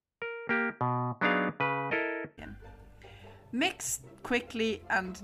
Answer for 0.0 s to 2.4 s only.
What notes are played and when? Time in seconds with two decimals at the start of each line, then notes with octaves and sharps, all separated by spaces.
0.22 A#4
0.49 A#3 G4
0.81 B2
1.21 F#3 B3 D4 D#4 G#4 F5
1.60 C#3 B4
1.91 E4 A4 A#4 D#5